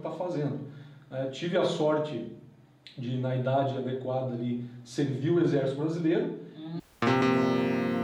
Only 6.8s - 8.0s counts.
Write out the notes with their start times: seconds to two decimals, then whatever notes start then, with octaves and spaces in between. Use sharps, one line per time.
7.02 A#2
7.07 G2 C3 F3 A#3
7.22 C3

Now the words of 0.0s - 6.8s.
está fazendo. É, tive a sorte de, na idade adequada ali, servir o exército brasileiro uhum.